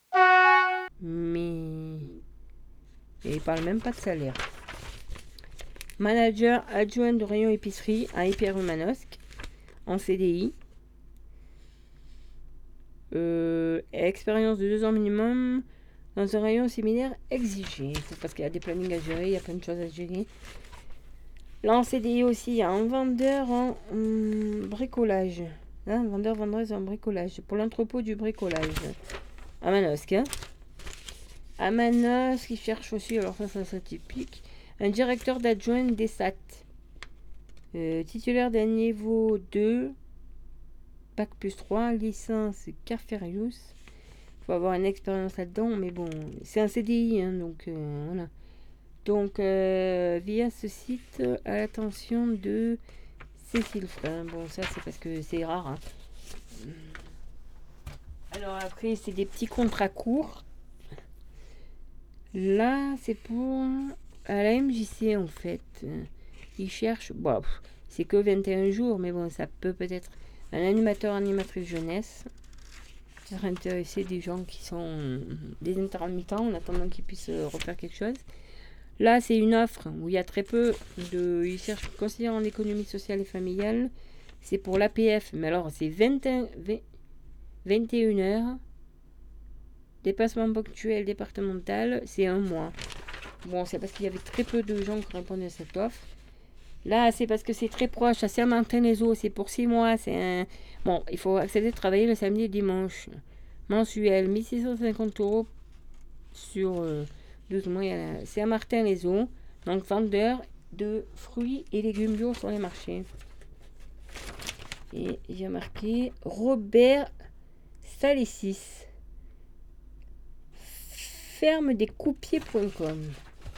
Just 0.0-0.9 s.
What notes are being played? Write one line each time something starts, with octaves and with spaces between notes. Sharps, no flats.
F#4 F#5
G#5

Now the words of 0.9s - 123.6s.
Mais. Et il parle même pas de salaire. Manager adjoint de rayon épicerie à Hyper Manosque. En CDI. Euh, expérience de deux ans minimum dans un rayon similaire exigé. Parce qu'il y a des plannings à gérer, il y a plein de choses à gérer. Là, en CDI aussi, il y a un vendeur en hum, bricolage. Hein, vendeur, vendeuse en bricolage. Pour l'entrepôt du bricolage. À Manosque. Hein. À aussi, alors ça, ça c'est typique, un directeur d'adjoint des SAT. Euh, titulaire d'un niveau 2, Bac plus 3, licence Carferius. Il faut avoir une expérience là-dedans, mais bon, c'est un CDI, hein, donc euh, voilà. Donc, euh, via ce site, à l'attention de Cécile Frein. Bon, ça, c'est parce que c'est rare. hein. Alors après, c'est des petits contrats courts. Là, c'est pour à la MJC en fait. Ils cherchent, bon, c'est que 21 jours, mais bon, ça peut peut-être un animateur, animatrice jeunesse. Ça serait des gens qui sont euh, des intermittents en attendant qu'ils puissent euh, refaire quelque chose. Là, c'est une offre où il y a très peu de. Ils cherchent conseiller en économie sociale et familiale. C'est pour l'APF, mais alors c'est 21, 20 21 heures. Dépassement ponctuel départemental, c'est un mois. Bon, c'est parce qu'il y avait très peu de gens qui répondaient à cette offre. Là, c'est parce que c'est très proche, à Saint-Martin-les-Eaux, c'est pour 6 mois. C'est un... Bon, il faut accepter de travailler le samedi et dimanche. Mensuel, 1650 euros sur euh, 12 mois. il y a la- Saint-Martin-les-Eaux, donc vendeur de fruits et légumes bio sur les marchés. Et j'ai marqué Robert Salessis. Ferme des coupiers.com.